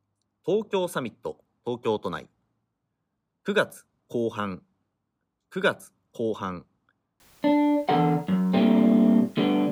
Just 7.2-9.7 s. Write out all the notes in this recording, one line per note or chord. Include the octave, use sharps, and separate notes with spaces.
D4
E2 D3 D4 A4 A#4 F#5
F#2
A#2 D3 G3 A3 C4
D2 D3 G3 B3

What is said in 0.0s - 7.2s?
東京サミット東京都内。9月後半。9月後半。